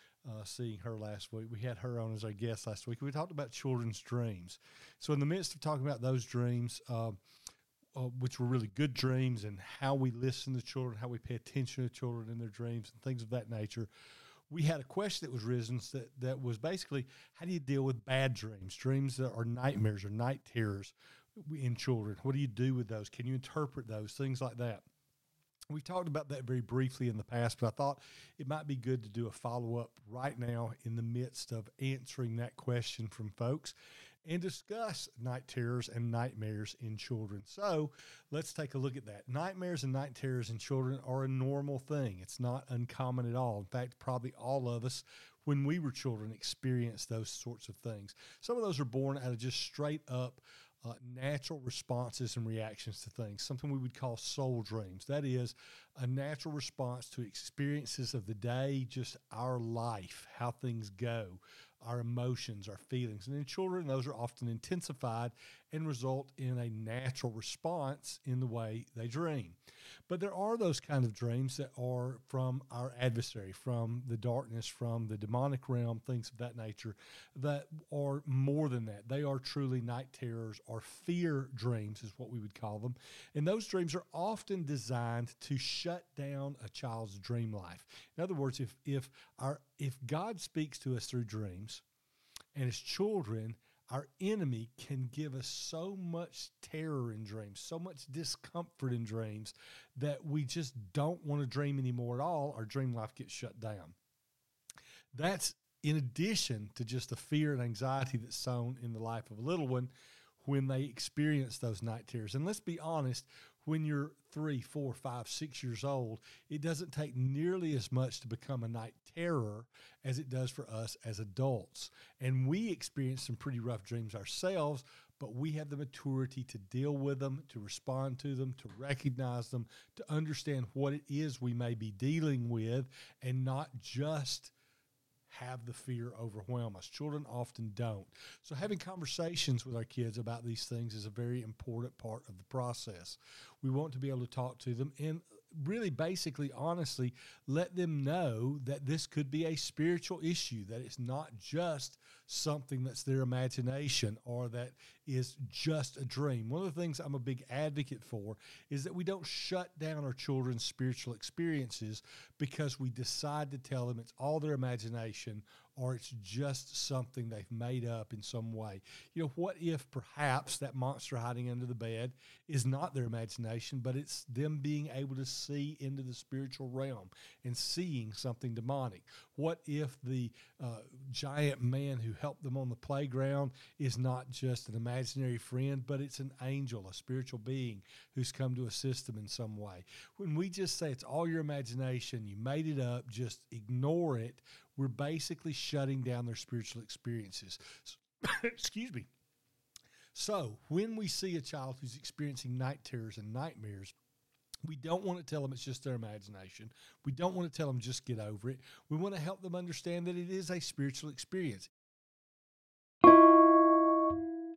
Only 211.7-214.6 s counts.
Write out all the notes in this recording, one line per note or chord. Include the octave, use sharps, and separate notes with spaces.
E4 F4 D#5 C#6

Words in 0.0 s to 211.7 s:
Uh, seeing her last week, we had her on as our guest last week. We talked about children's dreams. So, in the midst of talking about those dreams, uh, uh, which were really good dreams, and how we listen to children, how we pay attention to children in their dreams, and things of that nature, we had a question that was risen that, that was basically how do you deal with bad dreams, dreams that are nightmares or night terrors in children? What do you do with those? Can you interpret those? Things like that. We talked about that very briefly in the past, but I thought it might be good to do a follow up right now in the midst of answering that question from folks and discuss night terrors and nightmares in children. So let's take a look at that. Nightmares and night terrors in children are a normal thing, it's not uncommon at all. In fact, probably all of us, when we were children, experienced those sorts of things. Some of those are born out of just straight up uh, natural responses and reactions to things, something we would call soul dreams. That is a natural response to experiences of the day, just our life, how things go, our emotions, our feelings. And in children, those are often intensified and result in a natural response in the way they dream. But there are those kind of dreams that are from our adversary, from the darkness, from the demonic realm, things of that nature, that are more than that. They are truly night terrors or fear dreams, is what we would call them. And those dreams are often designed to shut down a child's dream life. In other words, if if our if God speaks to us through dreams, and as children, our enemy can give us so much terror in dreams, so much discomfort in dreams that we just don't want to dream anymore at all. Our dream life gets shut down. That's in addition to just the fear and anxiety that's sown in the life of a little one when they experience those night terrors. And let's be honest, when you're three, four, five, six years old, it doesn't take nearly as much to become a night terror as it does for us as adults. And we experience some pretty rough dreams ourselves, but we have the maturity to deal with them, to respond to them, to recognize them, to understand what it is we may be dealing with, and not just have the fear overwhelm us. Children often don't. So, having conversations with our kids about these things is a very important part of the process. We want to be able to talk to them and really basically honestly let them know that this could be a spiritual issue that it's not just something that's their imagination or that is just a dream. One of the things i'm a big advocate for is that we don't shut down our children's spiritual experiences because we decide to tell them it's all their imagination or it's just something they've made up in some way. You know, what if perhaps that monster hiding under the bed is not their imagination, but it's them being able to see into the spiritual realm and seeing something demonic? What if the uh, giant man who helped them on the playground is not just an imaginary friend, but it's an angel, a spiritual being who's come to assist them in some way? When we just say it's all your imagination, you made it up, just ignore it, we're basically shutting down their spiritual experiences. Excuse me. So, when we see a child who's experiencing night terrors and nightmares, we don't want to tell them it's just their imagination. We don't want to tell them just get over it. We want to help them understand that it is a spiritual experience.